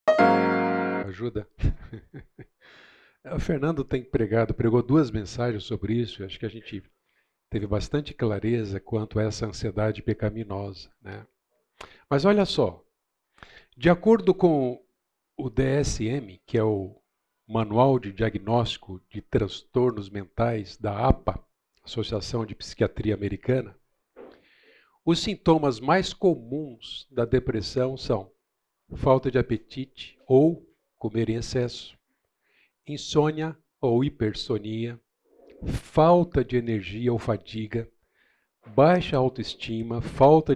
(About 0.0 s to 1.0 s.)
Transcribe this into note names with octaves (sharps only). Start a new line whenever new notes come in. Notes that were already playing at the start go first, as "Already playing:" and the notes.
D#5
G#2 F#3 A#3 C#4 F5